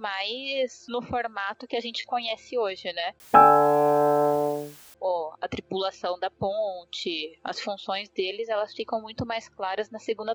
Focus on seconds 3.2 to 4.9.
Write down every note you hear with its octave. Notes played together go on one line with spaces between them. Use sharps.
D3 G5 G#5 E6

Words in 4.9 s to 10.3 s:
Ou a tripulação da ponte, as funções deles, elas ficam muito mais claras na segunda